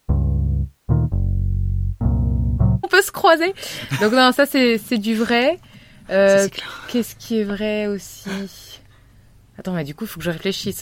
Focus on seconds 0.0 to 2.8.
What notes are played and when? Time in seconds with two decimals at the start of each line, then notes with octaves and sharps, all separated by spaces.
0.09 C#2 G2
0.89 D2 A#2 D#3
1.12 F#1
2.01 C2 F#2 A#2
2.59 C2 A2 C3 F#3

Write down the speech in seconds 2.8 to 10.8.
on peut se croiser? Donc non, ça c'est c'est du vrai. Ça, Euh, c'est. Qu'est-ce qui est vrai aussi? Attends, mais du coup, il faut que je réfléchisse.